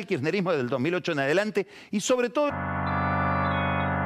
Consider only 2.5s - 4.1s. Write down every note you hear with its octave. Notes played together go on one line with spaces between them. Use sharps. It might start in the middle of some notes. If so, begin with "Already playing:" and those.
Already playing: F2 C#3 F#3 B3 D4
D6 E6
C#6 D#6